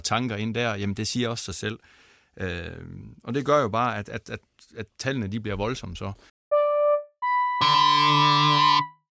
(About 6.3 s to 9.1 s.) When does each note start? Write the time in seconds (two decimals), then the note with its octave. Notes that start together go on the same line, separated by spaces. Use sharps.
6.51 D5
7.22 B5
7.61 D3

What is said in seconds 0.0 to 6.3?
tanker ind der. Jamen, det siger også sig selv. Øh, og det gør jo bare, at, at, at, at tallene de bliver voldsomme så.